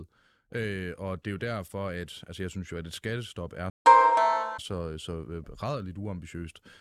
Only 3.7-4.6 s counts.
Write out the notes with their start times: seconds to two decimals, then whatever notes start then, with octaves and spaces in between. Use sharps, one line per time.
3.86 E3 A#4 C5
4.17 A3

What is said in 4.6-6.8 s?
så, så øh, rædderligt uambitiøst.